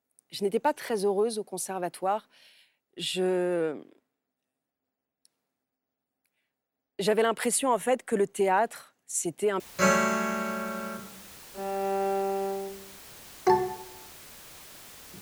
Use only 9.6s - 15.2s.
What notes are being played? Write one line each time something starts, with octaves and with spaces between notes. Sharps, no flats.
F#3 G3 A3 C#4
G3
F#4 A5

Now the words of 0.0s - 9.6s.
je n'étais pas très heureuse au conservatoire. Je j'avais l'impression en fait que le théâtre c'était un